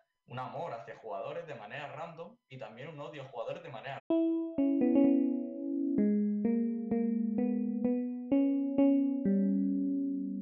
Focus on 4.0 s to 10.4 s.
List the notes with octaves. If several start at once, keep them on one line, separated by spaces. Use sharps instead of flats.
E4
C#4
B3
C#4
B3
G#3
A#3
A#3
B3
B3
C#4
C#4
G3